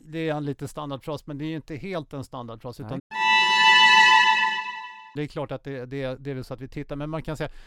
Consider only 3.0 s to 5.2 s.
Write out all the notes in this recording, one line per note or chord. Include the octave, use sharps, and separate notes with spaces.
A5 B5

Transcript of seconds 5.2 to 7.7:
det är klart att det, det, det är så att vi tittar, men man kan säga